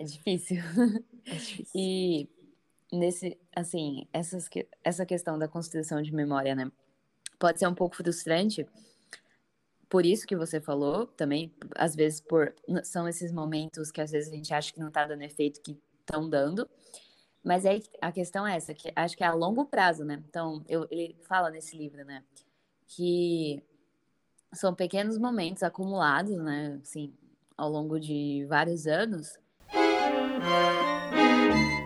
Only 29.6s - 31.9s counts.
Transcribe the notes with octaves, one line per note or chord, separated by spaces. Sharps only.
E4 G4 G#4 C5 F#5 G#5
C4 D4
F3 F4 C#5 C6 G6
D4 A#6
B3 C4 D#4 G#4 B4
D2 A5 B5 C7